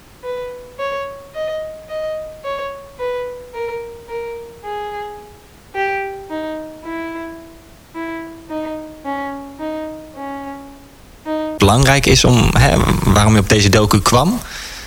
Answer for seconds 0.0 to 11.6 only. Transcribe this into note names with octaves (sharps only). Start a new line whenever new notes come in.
B4
C#5
D#5
D#5
C#5
B4
A#4
A#4
G#4
G4
D#4
E4
E4
D#4
C#4
D#4
C#4
D#4